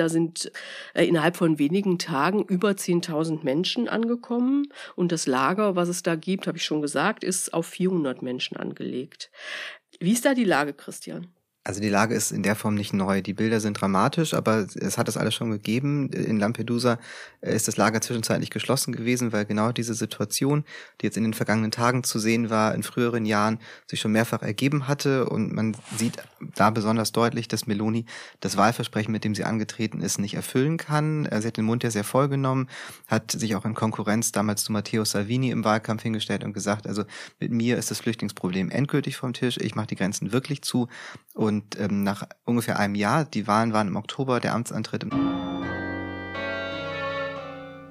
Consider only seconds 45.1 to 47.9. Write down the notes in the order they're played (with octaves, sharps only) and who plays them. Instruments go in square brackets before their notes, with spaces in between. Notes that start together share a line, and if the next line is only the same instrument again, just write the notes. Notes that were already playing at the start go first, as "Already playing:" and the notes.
[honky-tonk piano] C#2 A2 C#3 [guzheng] F#2 F3 G#3 [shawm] D6
[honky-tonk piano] F#1 [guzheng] F#4 C#5 [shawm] G4
[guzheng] A3 [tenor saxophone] C#4
[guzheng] D#3 G#5 B5
[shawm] A4
[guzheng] C4 F#5 [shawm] D6